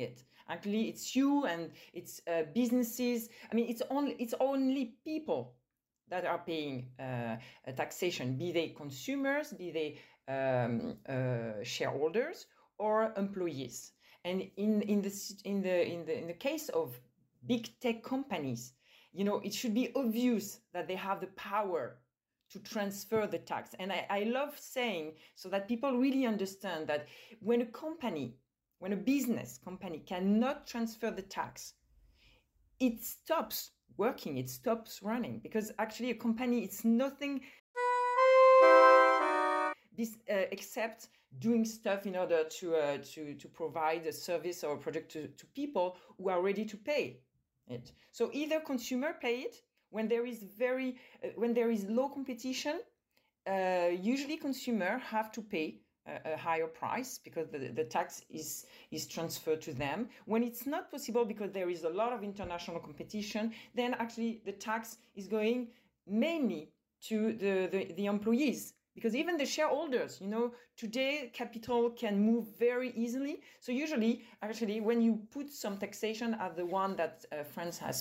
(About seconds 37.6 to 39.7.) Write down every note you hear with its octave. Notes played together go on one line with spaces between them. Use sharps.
B4
C5 C6
E4 G4 C6
D#4 F#4 D5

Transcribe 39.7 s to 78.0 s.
this, uh, except doing stuff in order to uh, to to provide a service or a product to, to people who are ready to pay it. So either consumer pay it when there is very uh, when there is low competition. Uh, usually, consumer have to pay a, a higher price because the, the tax is is transferred to them. When it's not possible because there is a lot of international competition, then actually the tax is going mainly to the, the, the employees because even the shareholders you know today capital can move very easily. So usually actually when you put some taxation as the one that uh, france has